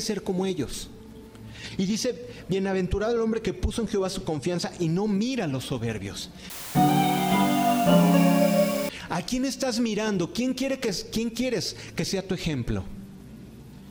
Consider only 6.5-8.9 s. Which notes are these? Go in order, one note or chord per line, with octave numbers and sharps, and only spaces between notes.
D3 F#3 B3 D4 F#5
G5
F#5
F5
G3 B3 D4 F5
F3 G#3 C#4 D5
C#5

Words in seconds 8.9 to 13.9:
¿A quién estás mirando? ¿Quién, quiere que, ¿Quién quieres que sea tu ejemplo?